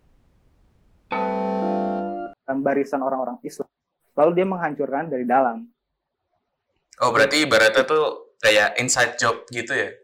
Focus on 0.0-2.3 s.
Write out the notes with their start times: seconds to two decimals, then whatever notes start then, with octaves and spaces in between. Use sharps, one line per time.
1.12 G3 A3 C4 B4 A5
1.62 D4 F4 F5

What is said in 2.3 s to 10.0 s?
barisan orang-orang Islam. Lalu dia menghancurkan dari dalam. Oh, berarti ibaratnya tuh kayak inside job gitu ya.